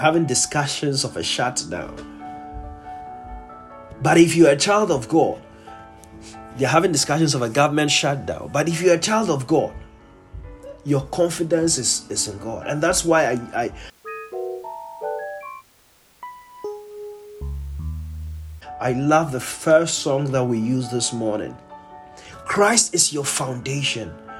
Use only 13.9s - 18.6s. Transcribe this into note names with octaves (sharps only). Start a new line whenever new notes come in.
A4 D#6 G#6 A#6 D#7
F#4 A#4 B4 E5 F#5
E5 A5 A#5
A4 B4 D5 G5 A5 F#6
D5 G5 G#6
C6 C#6 D7
B5
G#4
C#2
D#2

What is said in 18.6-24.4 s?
I love the first song that we used this morning. Christ is your foundation.